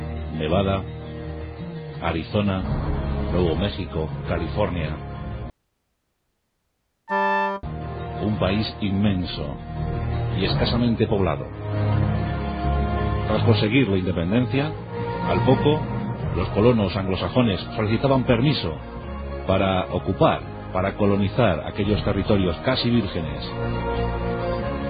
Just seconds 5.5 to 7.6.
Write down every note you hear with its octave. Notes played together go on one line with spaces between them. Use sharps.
G3 A5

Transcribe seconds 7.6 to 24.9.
Un país inmenso y escasamente poblado. Tras conseguir la independencia, al poco, los colonos anglosajones solicitaban permiso para ocupar, para colonizar aquellos territorios casi vírgenes.